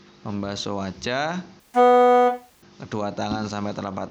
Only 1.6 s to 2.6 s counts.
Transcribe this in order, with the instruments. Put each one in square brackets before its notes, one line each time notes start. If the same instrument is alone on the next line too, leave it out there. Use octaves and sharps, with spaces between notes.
[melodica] B3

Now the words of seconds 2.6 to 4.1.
kedua tangan sampai telapak